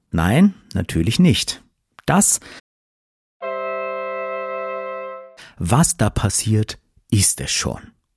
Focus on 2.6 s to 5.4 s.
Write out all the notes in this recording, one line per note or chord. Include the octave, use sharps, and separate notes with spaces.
G3 C5 E5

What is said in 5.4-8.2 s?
was da passiert, ist es schon.